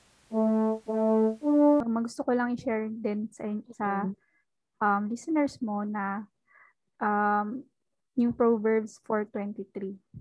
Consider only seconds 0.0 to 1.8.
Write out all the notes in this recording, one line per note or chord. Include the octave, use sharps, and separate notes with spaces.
A3
A3
D4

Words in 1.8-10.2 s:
gusto ko lang i-share din sa, sa um, listeners mo na um, yung Proverbs 4.23.